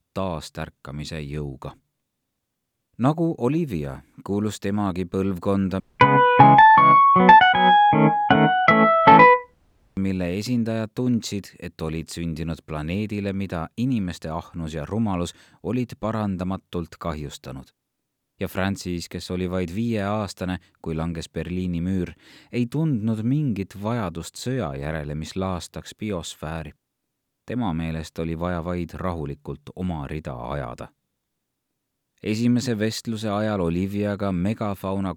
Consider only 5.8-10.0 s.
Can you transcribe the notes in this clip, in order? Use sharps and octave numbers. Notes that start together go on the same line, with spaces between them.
C#3 G#3 B3 B4
C#3 E3 G#3 G#5
A5
C#3 E3 G#3 C#6
F#3 B3
A5
F#5
F#3 B3 G#5
D#3 A3 C#4
D#3 A3 C#4 F#5
E3 A3 C#4 E5
E3 A3 C#4 A4
B4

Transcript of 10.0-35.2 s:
mille esindajad tundsid, et olid sündinud planeedile, mida inimeste ahnus ja rumalus olid parandamatult kahjustanud ja Francis, kes oli vaid viieaastane, kui langes Berliini müür, ei tundnud mingit vajadust sõja järele, mis laastaks biosfääri tema meelest oli vaja vaid rahulikult oma rida ajada. esimese vestluse ajal Oliviaga Megafauna